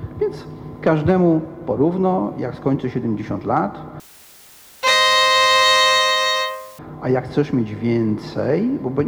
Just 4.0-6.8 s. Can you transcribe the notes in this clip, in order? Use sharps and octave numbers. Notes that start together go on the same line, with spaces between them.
C5 D#5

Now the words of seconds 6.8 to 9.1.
a jak chcesz mieć więcej, bo,